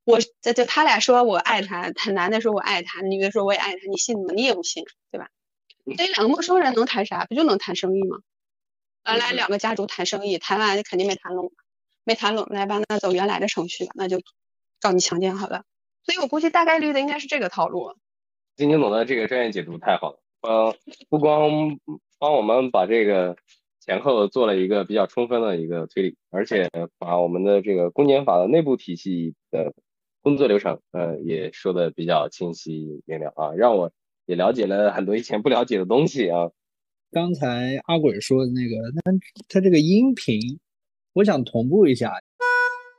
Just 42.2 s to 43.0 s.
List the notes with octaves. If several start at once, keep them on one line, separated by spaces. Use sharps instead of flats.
B4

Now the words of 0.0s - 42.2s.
我这这他俩说我爱他，他男的说我爱他，女的说我也爱他，你信吗？你也不信，对吧？这两个陌生人能谈啥？不就能谈生意吗？原来两个家族谈生意，谈完肯定没谈拢，没谈拢来吧，那走原来的程序吧，那就告你强奸好了。所以我估计大概率的应该是这个套路。今天总的这个专业解读太好了，呃，不光帮我们把这个前后做了一个比较充分的一个推理，而且把我们的这个公检法的内部体系的工作流程，呃，也说的比较清晰明了啊，让我也了解了很多以前不了解的东西啊。刚才阿鬼说的那个，那他这个音频，我想同步一下。